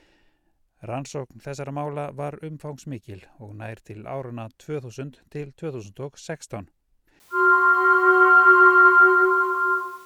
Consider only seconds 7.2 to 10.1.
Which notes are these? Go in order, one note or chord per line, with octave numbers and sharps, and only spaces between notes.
F#4 C6 F6